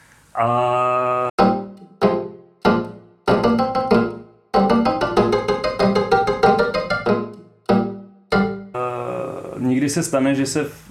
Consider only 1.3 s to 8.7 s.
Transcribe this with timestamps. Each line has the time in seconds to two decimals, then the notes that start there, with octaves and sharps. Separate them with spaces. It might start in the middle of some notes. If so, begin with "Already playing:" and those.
1.39 A#2 G3 C4 D#4
2.02 C3 F3 G#3
2.65 A#2 F3 G#3 D4 F4
3.28 C3 F3 G#3 D4 F4
3.44 A#3 D4
3.59 C4
3.75 C4
3.91 A#2 G#3 A#3
4.54 D3 G3 C4
4.70 A#3 D4
4.86 C4 D#4
5.01 D4 F4
5.17 A#2 G#3 F4 G#4
5.33 G#4 C5
5.49 G#4 C5
5.64 C5 D#5
5.80 C3 C5 D#5
5.83 G3
5.96 G#4 C5
6.12 G4 A#4
6.27 G#4 C5
6.43 D3 G4 A#4
6.46 G#3
6.59 A#4 D5
6.74 C5 D#5
6.90 D5 F5
7.06 A#2 G#3
7.69 A#2 G3
8.32 D3 G3 D5 F5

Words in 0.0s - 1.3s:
A